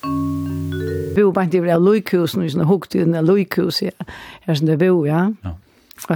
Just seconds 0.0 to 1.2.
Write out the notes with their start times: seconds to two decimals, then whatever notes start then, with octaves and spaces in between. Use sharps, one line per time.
0.03 F#2 D#3 C#4
0.46 F#2 D#3
0.72 F#4
0.80 A4
0.87 F2 C#3 F#4 A#4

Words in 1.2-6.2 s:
bor bare ikke i løykusen, og sånne hukt i den løykusen, her som det bor, ja, ja. fra